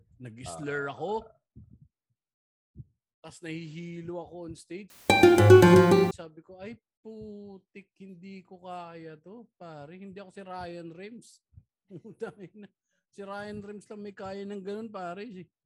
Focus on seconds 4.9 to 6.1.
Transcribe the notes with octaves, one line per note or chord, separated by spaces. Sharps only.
G5
F4
G#2
F#4
F3
F3
G4